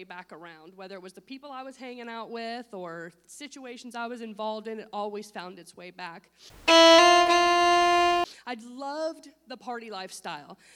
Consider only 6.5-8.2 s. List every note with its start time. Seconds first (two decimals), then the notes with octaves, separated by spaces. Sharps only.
6.68 E4
6.99 F4
7.29 F4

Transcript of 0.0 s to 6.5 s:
back around. Whether it was the people I was hanging out with or situations I was involved in, it always found its way back.